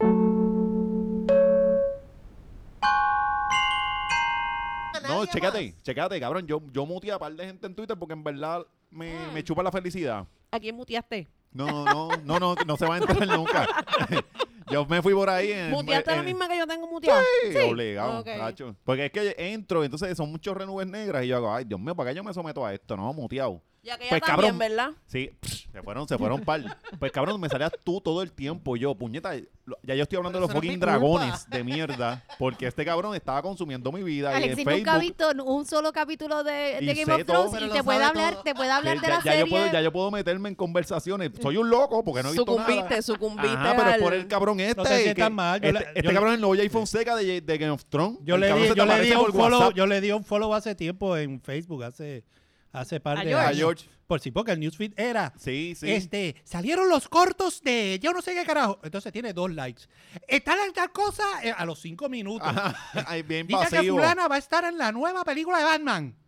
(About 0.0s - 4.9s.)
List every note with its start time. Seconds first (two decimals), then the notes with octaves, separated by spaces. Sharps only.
0.01 F#3 A3 A4
1.29 C#5
2.83 G#5 C6 C#6 F#6 G6
3.50 C6 C7 F7 F#7
3.71 G7
4.09 A#5 G6 C7 D#7 F#7